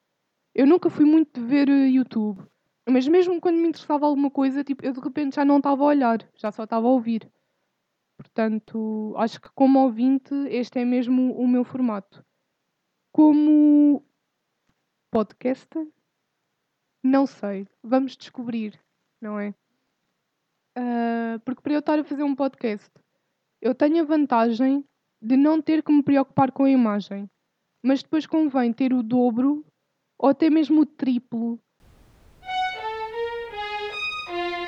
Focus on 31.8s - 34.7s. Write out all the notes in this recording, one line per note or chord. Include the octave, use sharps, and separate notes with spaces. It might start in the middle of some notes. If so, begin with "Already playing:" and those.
F#5
A4
A#4
G#4
D#6
F4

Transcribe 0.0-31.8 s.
Eu nunca fui muito de ver eh, YouTube. Mas mesmo quando me interessava alguma coisa, tipo, eu de repente já não estava a olhar, já só estava a ouvir. Portanto, acho que como ouvinte, este é mesmo o meu formato. Como podcaster? Não sei. Vamos descobrir, não é? Uh, porque para eu estar a fazer um podcast, eu tenho a vantagem de não ter que me preocupar com a imagem. Mas depois convém ter o dobro ou até mesmo o triplo